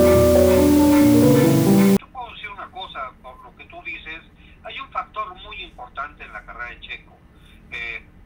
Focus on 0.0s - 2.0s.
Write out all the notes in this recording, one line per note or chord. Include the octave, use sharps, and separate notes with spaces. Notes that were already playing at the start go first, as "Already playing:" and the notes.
Already playing: E2 F#3 D5
B2
F#3 C#5
D4
D4
A#2
A#4
C#3 B4
E3
G3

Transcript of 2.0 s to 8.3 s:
te puedo decir una cosa, por lo que tú dices, hay un factor muy importante en la carrera de Checo. Eh,